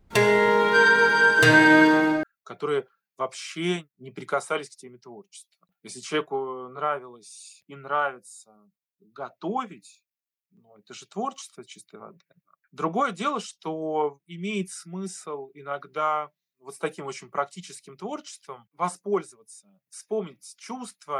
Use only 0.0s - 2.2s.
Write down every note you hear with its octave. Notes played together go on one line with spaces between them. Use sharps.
G#3 A#4
G6
D#3 D#4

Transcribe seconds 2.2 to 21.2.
которые вообще не прикасались к теме творчества. Если человеку нравилось и нравится готовить, ну, это же творчество чистой воды. Другое дело, что имеет смысл иногда вот с таким очень практическим творчеством воспользоваться, вспомнить чувства,